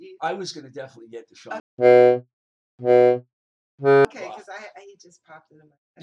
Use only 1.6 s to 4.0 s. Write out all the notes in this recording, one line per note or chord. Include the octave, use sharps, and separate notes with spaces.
B2
B2
C#3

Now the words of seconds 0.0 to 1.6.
I was going to definitely get to Sean.